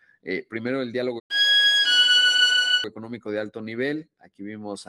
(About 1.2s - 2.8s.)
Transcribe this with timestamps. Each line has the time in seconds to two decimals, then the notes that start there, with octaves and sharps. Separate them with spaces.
1.33 G#6
1.88 F#6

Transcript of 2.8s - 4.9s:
económico de alto nivel, aquí vimos